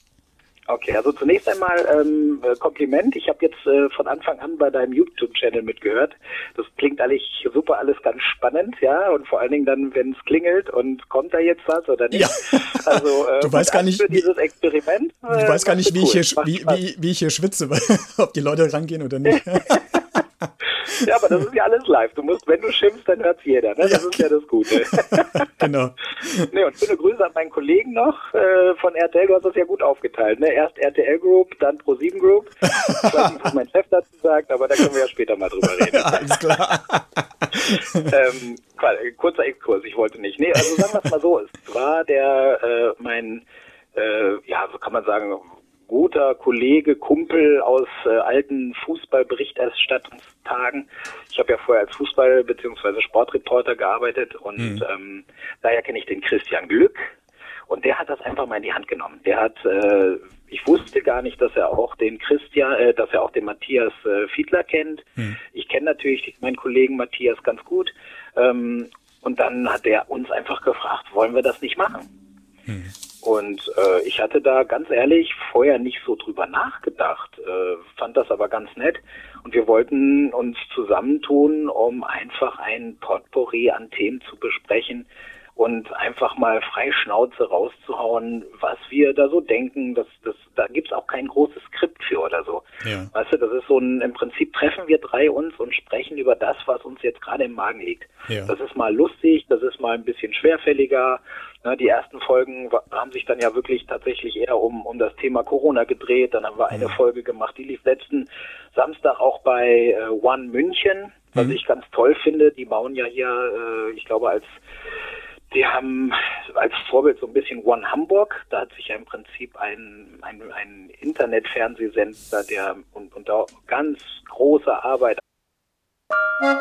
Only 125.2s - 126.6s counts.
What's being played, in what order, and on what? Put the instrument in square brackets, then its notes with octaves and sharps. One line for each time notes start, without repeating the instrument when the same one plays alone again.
[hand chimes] D#5 D6 F6
[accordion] C#4 F5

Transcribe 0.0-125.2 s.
Okay, also zunächst einmal ähm, äh, Kompliment. Ich habe jetzt äh, von Anfang an bei deinem YouTube-Channel mitgehört. Das klingt eigentlich super, alles ganz spannend, ja. Und vor allen Dingen dann, wenn es klingelt und kommt da jetzt was oder nicht. Ja. Also äh, du weißt gar nicht, für dieses Experiment. Du äh, weißt gar nicht, wie, cool. ich hier, wie, wie, wie ich hier schwitze, ob die Leute rangehen oder nicht. Ja, aber das ist ja alles live. Du musst, wenn du schimpfst, dann hört's jeder. Ne? Das ja, ist ja das Gute. genau. Nee, und schöne Grüße an meinen Kollegen noch äh, von RTL. Du hast das ja gut aufgeteilt. Ne? Erst RTL Group, dann Pro7 Group. Ich weiß nicht, was mein Chef dazu sagt, aber da können wir ja später mal drüber reden. Alles klar. ähm, kurzer Exkurs, ich wollte nicht. Nee, also sagen wir es mal so. Es war der, äh, mein, äh, ja, so kann man sagen, guter Kollege, Kumpel aus äh, alten Fußballberichterstattungstagen. Ich habe ja vorher als Fußball- bzw. Sportreporter gearbeitet und mhm. ähm, daher kenne ich den Christian Glück. Und der hat das einfach mal in die Hand genommen. Der hat, äh, ich wusste gar nicht, dass er auch den Christian, äh, dass er auch den Matthias äh, Fiedler kennt. Mhm. Ich kenne natürlich meinen Kollegen Matthias ganz gut. Ähm, und dann hat er uns einfach gefragt, wollen wir das nicht machen? Mhm. Und äh, ich hatte da ganz ehrlich vorher nicht so drüber nachgedacht, äh, fand das aber ganz nett. Und wir wollten uns zusammentun, um einfach ein Potpourri an Themen zu besprechen, und einfach mal frei Schnauze rauszuhauen, was wir da so denken. Das, das, da gibt's auch kein großes Skript für oder so. Ja. Weißt du, das ist so ein, im Prinzip treffen wir drei uns und sprechen über das, was uns jetzt gerade im Magen liegt. Ja. Das ist mal lustig, das ist mal ein bisschen schwerfälliger. Na, die ersten Folgen haben sich dann ja wirklich tatsächlich eher um, um das Thema Corona gedreht. Dann haben wir eine ja. Folge gemacht, die lief letzten Samstag auch bei äh, One München, was mhm. ich ganz toll finde. Die bauen ja hier, äh, ich glaube, als die haben als Vorbild so ein bisschen One Hamburg. Da hat sich ja im Prinzip ein, ein, ein Internetfernsehsender, der unter ganz großer Arbeit